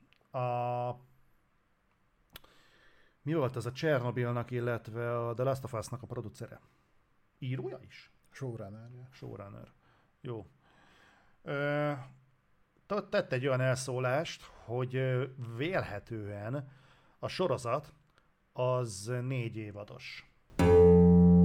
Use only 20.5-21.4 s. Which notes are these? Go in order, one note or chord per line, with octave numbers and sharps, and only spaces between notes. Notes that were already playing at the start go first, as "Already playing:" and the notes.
F2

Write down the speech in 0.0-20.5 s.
a mi volt az a Csernobilnak, illetve a The Last of Us-nak a producere? Írója is? Showrunner. Showrunner. Jó. Ö, tett egy olyan elszólást, hogy vélhetően a sorozat az négy évados